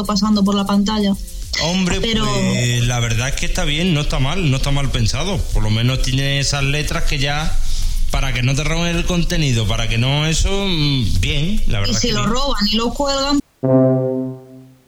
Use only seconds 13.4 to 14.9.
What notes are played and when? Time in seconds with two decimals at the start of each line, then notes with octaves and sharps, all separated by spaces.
13.63 C3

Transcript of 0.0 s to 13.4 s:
pasando por la pantalla. Hombre, Pero- pues la verdad es que está bien, no está mal, no está mal pensado. Por lo menos tiene esas letras que ya, para que no te roben el contenido, para que no eso, mm, bien, la Y verdad. si que lo bien. roban y lo cuelgan,